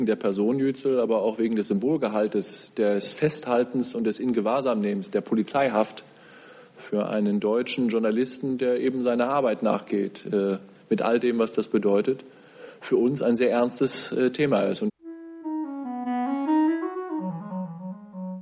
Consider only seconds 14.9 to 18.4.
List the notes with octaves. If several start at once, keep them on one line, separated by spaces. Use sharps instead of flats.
E4
D#4
C#4
B3
B3
C#4
D#4
E4
F#4
F#4
D#4
F#3
E3
G#3
F#3
E3
F#3
G#3
F#3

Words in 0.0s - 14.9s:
der Person Yücel, aber auch wegen des Symbolgehaltes, des Festhaltens und des Ingewahrsamnehmens, der Polizeihaft für einen deutschen Journalisten, der eben seiner Arbeit nachgeht, äh, mit all dem, was das bedeutet, für uns ein sehr ernstes äh, Thema ist. Und